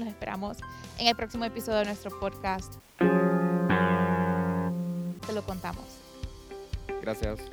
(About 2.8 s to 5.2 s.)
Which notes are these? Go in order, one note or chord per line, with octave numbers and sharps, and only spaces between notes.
F3 F#3 C#4 G#4
F#2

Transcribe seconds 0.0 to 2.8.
Los esperamos en el próximo episodio de nuestro podcast.